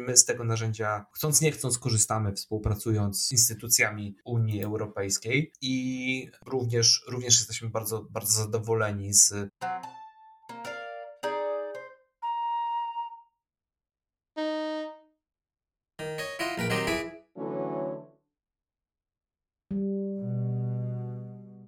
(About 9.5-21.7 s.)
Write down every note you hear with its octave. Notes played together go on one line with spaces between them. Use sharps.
F#3 C4
A5
A#3
A#4 D5 F5
D#4 G#4 D5
C5
A#5
D#4
D#3
C#5 D#5
E4 F4 D#5 F#5
A#1 A#4 B4 G5
D#3 F#3 C4 F#4 G4 D#5
E3 E4 G#4 E5 G#5 D6
D3 E3 F#3 A3 C#4
G3
B2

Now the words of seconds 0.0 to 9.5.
My z tego narzędzia, chcąc nie chcąc, korzystamy, współpracując z instytucjami Unii Europejskiej i również, również jesteśmy bardzo, bardzo zadowoleni z,